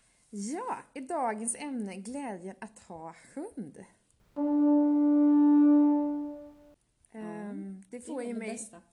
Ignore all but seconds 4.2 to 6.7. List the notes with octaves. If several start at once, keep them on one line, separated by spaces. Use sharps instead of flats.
D4